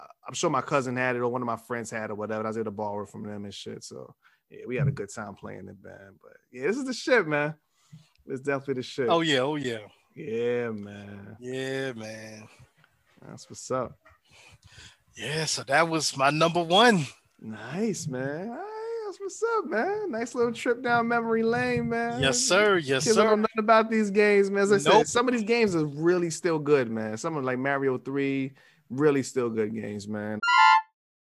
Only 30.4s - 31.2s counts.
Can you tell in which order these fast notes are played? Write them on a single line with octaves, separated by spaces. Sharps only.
F6 B5 C6 A5